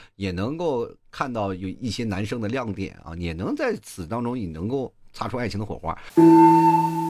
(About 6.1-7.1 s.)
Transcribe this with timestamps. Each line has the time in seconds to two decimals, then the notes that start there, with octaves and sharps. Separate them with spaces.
6.17 E3 A5